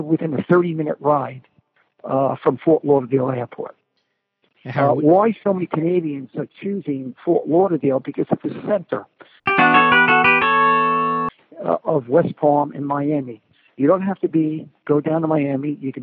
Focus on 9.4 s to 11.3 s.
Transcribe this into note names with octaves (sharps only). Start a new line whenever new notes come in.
G4
E3 B3 D4 F#4
A4 C#5
G4 B4
F#4 A4
G4 B4
A4 C#5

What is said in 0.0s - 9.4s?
within a thirty minute ride uh, from Fort Lauderdale Airport. Uh, why so many Canadians are choosing Fort Lauderdale? Because it's the center